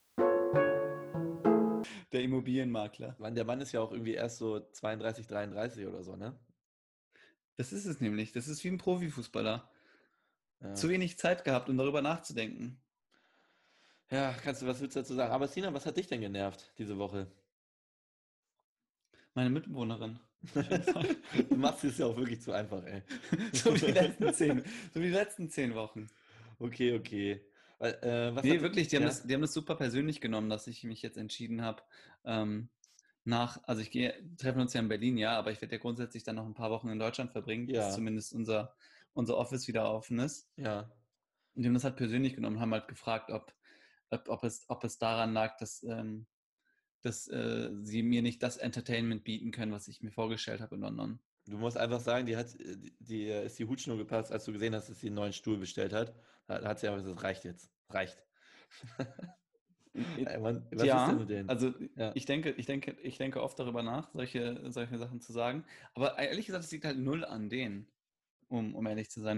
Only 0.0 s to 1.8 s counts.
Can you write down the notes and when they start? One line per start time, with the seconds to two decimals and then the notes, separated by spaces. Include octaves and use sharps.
0.18 B3 F4 A4 C#5
0.53 D3 C#5
1.14 E3
1.45 A3 E4 G#4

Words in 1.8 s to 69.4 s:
der Immobilienmakler. Mann, der Mann ist ja auch irgendwie erst so 32, 33 oder so, ne? Das ist es nämlich. Das ist wie ein Profifußballer. Ja. Zu wenig Zeit gehabt, um darüber nachzudenken. ja, kannst du, was willst du dazu sagen? Aber Sina, was hat dich denn genervt diese Woche? Meine Mitbewohnerin. Du machst es ja auch wirklich zu einfach, ey. so wie die letzten zehn, so wie die letzten zehn Wochen. Okay, okay. Weil, äh, was Nee, wirklich, die haben, ja? das, die haben das super persönlich genommen, dass ich mich jetzt entschieden habe, ähm, nach, also ich gehe, treffen uns ja in Berlin, ja, aber ich werde ja grundsätzlich dann noch ein paar Wochen in Deutschland verbringen, Ja. bis zumindest unser, unser Office wieder offen ist. Ja, Und die haben das halt persönlich genommen, haben halt gefragt, ob, ob, ob, es, ob es daran lag, dass, ähm, dass äh, sie mir nicht das Entertainment bieten können, was ich mir vorgestellt habe in London. Du musst einfach sagen, die hat, äh, die, die äh, ist die Hutschnur gepasst, als du gesehen hast, dass sie einen neuen Stuhl bestellt hat. Da hat sie einfach gesagt, das reicht jetzt. Reicht. Ey, was ja, also Ja. ich denke, ich denke, ich denke oft darüber nach, solche, solche Sachen zu sagen. Aber ehrlich gesagt, es liegt halt null an denen, um, um ehrlich zu sein.